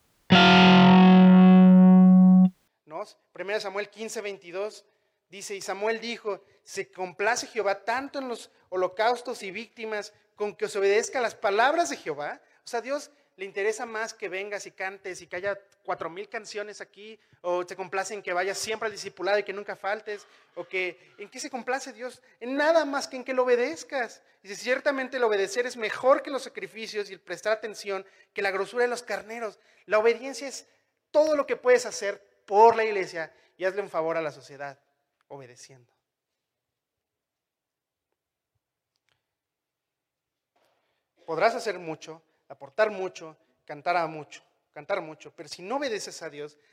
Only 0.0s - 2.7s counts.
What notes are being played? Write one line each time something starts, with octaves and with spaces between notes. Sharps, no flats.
F#3 F5